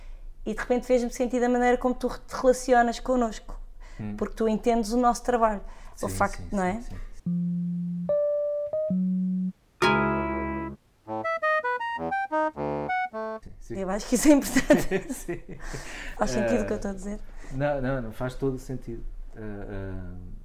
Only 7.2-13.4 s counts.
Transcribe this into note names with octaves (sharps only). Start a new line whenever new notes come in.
F3
D5
D#5
F#3
C#2 E4 F#4 G#4 A#4 G#5 C6 D#6
A2
E5
D#5
B4
A#5
E2
G5
D#4
D2
F#5
A3